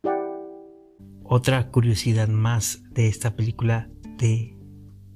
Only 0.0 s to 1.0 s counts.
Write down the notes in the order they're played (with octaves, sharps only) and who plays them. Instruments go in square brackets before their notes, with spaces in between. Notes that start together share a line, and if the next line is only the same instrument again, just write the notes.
[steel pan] E4 G4 D5 F#5 G5